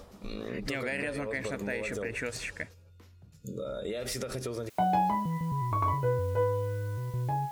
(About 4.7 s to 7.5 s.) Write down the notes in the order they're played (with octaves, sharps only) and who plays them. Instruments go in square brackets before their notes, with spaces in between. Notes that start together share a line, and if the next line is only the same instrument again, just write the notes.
[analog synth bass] F#3 [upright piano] F#5
[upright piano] G#5
[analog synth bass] G#3 [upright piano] B5
[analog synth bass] E3
E3
C#3
B2
[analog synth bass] G#2 [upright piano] C#6
[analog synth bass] F#2 [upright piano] C#6
[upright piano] B5
[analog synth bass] C#3
[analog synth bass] B2 [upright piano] B4
[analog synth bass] F#2
[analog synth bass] G#2 [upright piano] B4
[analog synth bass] B2
B2
[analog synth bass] C#3 [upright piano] G#5